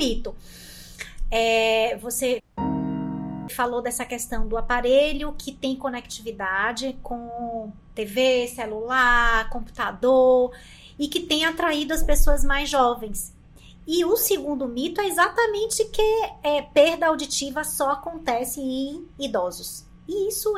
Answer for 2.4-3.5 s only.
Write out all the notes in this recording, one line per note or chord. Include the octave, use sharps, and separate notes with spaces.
C2 C3 D#3 A#5